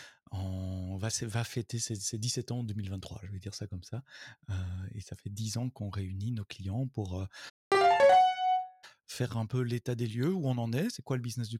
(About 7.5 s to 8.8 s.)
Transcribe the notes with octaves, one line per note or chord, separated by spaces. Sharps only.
G4
F5
A5
C#5
F#5